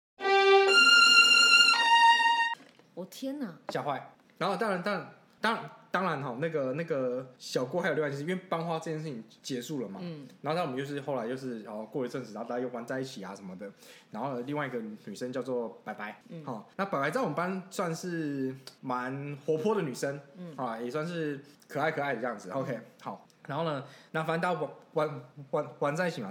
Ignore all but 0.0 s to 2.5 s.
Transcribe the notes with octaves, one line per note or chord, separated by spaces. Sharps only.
G4
F6
A#5